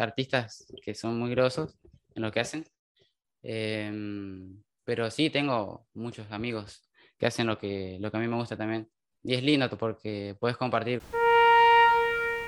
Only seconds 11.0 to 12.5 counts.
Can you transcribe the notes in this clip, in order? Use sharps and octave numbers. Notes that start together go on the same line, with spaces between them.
A#4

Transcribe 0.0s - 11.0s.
artistas que son muy grosos en lo que hacen. Em, pero sí, tengo muchos amigos que hacen lo que, lo que a mí me gusta también. Y es lindo porque puedes compartir